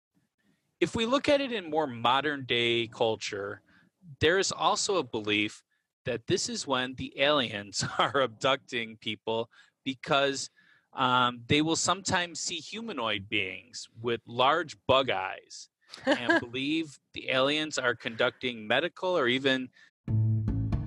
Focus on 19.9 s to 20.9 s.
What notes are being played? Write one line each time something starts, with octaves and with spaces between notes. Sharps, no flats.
A2
A1
D#3